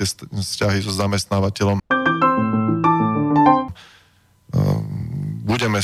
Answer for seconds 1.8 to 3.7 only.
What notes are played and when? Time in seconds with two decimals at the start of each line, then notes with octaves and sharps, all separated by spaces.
1.90 C4 D6 G6
2.06 E3 D6 G6
2.22 C4 C6 E6
2.37 A2
2.53 A2
2.68 E3
2.84 E3 A5 D6
3.00 A2
3.15 D3
3.30 D3
3.36 A5
3.46 C4 G5 C6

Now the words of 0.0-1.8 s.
tie vzťahy so zamestnávateľom.